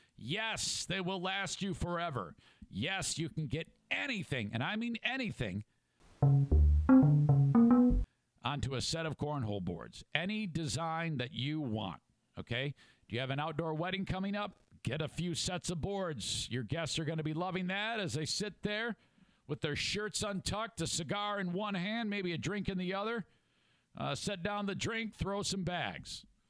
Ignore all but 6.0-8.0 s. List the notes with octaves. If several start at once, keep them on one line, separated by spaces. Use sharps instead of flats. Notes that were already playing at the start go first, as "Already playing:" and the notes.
C#3
D2
C4
D3
C#3
A#3
B3
F#1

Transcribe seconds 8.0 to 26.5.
onto a set of cornhole boards. Any design that you want. Okay? Do you have an outdoor wedding coming up? Get a few sets of boards. Your guests are going to be loving that as they sit there with their shirts untucked, a cigar in one hand, maybe a drink in the other. Uh, set down the drink, throw some bags.